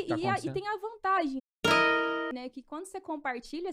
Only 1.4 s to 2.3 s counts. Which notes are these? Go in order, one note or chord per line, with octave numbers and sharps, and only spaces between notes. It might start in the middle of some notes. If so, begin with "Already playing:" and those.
E4 A#4 D#5